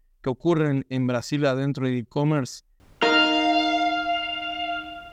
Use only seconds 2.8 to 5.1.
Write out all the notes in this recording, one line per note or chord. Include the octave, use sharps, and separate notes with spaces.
D#4 A#4 F5